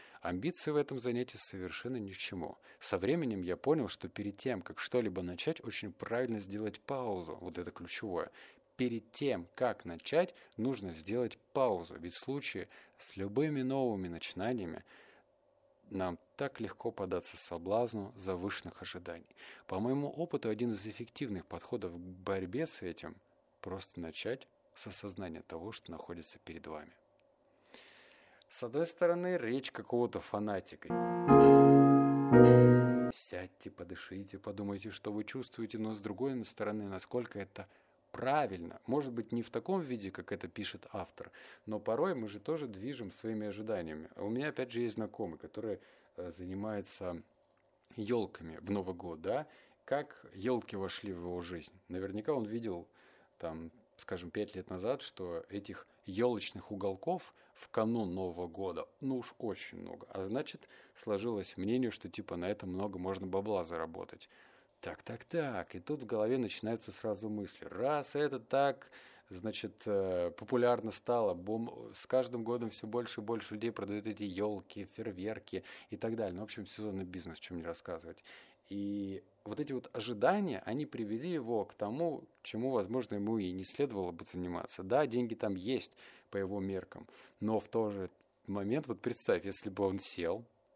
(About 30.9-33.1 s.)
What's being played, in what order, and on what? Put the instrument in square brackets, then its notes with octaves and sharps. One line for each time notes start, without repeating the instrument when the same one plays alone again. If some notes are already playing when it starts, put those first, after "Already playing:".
Already playing: [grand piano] F3 A#3
[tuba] C#3 [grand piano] A#3 F4 G#4
[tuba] B2 [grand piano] A#3 D#4 A#4